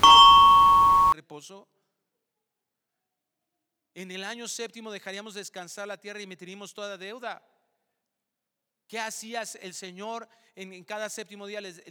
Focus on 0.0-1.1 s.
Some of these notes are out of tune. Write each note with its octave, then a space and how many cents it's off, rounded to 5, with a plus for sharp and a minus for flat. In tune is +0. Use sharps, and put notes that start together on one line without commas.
A#5 +0 C#6 +0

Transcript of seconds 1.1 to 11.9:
reposo. En el año séptimo dejaríamos descansar la tierra y meteríamos toda deuda. ¿Qué hacías el Señor en, cada séptimo día? Les,